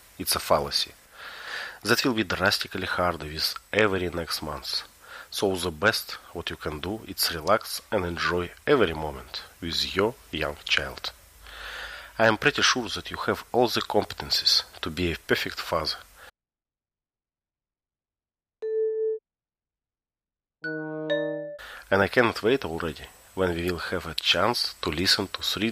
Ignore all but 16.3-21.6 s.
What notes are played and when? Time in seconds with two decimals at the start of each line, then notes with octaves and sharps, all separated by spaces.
18.62 A4
20.64 D#3 F#6
21.10 D5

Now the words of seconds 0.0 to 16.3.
It's a fallacy. That will be drastically harder with every next month. So the best what you can do is relax and enjoy every moment with your young child. I am pretty sure that you have all the competencies to be a perfect father,